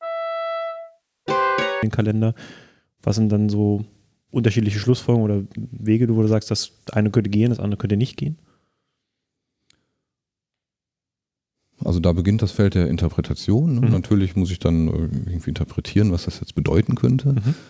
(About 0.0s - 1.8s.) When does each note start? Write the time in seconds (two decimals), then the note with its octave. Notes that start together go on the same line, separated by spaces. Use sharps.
0.03 E5
1.28 G4 B4 C5
1.58 C#5 A#5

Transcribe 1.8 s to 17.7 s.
den Kalender. Was sind dann so unterschiedliche Schlussfolgerungen oder Wege, wo du sagst, das eine könnte gehen, das andere könnte nicht gehen? Also da beginnt das Feld der Interpretation. Ne? Mhm. Natürlich muss ich dann äh, irgendwie interpretieren, was das jetzt bedeuten könnte mhm.